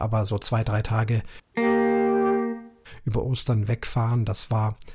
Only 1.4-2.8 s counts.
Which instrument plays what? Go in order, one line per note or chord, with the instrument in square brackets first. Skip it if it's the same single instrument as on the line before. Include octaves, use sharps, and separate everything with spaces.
[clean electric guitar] A#3 [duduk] G4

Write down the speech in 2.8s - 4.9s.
über Ostern wegfahren, das war